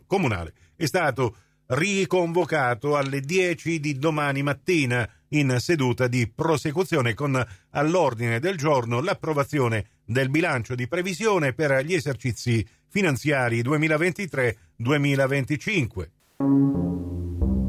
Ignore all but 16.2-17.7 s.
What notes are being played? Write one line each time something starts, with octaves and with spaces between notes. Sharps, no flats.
C#3
F2
C2